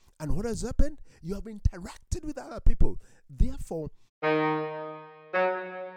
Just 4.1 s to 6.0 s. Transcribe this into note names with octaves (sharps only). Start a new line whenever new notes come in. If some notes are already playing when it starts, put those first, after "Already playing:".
D#3
F#3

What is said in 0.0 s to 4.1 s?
And what has happened? You have interacted with other people. Therefore,